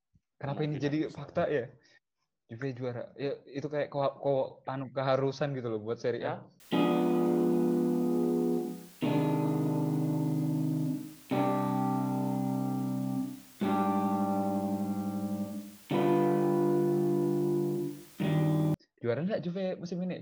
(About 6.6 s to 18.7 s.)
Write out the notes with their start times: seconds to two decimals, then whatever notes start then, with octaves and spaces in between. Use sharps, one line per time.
6.72 F3 G#3 B3 D4 G#4
9.02 C3 D#3 G#3 D4
11.31 C3 G3 D4 G4
13.61 G#2 G3 D4 G4
15.91 D3 G3 D4 F4 B4
18.20 G2 D#3 G3